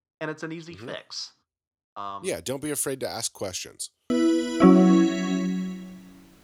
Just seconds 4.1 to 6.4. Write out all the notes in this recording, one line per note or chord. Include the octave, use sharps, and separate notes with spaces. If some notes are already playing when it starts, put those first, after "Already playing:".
Already playing: B3 E4 B4
F#3 C#4 E4